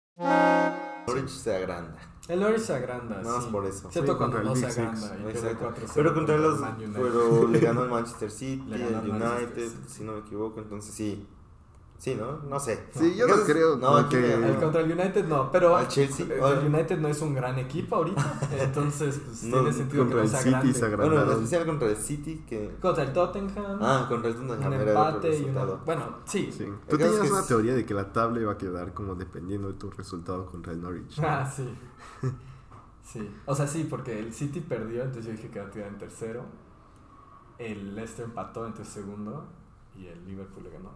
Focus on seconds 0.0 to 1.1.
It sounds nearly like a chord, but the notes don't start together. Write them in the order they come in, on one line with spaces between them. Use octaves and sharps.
F3 C#4 D#4